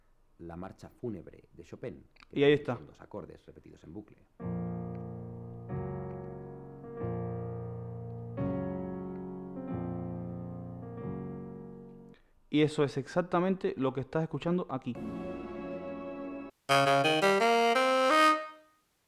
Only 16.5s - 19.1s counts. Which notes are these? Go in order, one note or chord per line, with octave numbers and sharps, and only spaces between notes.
C#3
C#3
D#3
G3
A#3
C4
D#4